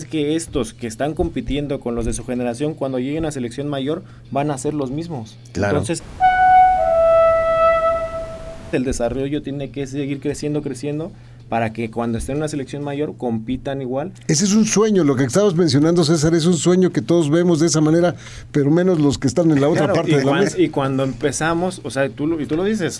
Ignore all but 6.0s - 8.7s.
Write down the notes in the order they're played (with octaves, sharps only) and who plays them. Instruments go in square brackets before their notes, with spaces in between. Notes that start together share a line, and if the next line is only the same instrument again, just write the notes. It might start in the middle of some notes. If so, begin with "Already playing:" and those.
[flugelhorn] F#5
E5